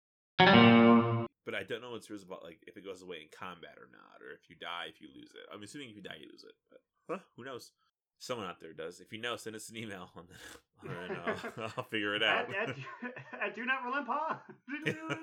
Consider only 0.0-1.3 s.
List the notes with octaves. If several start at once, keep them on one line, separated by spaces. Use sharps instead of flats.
F#3
G3
A#2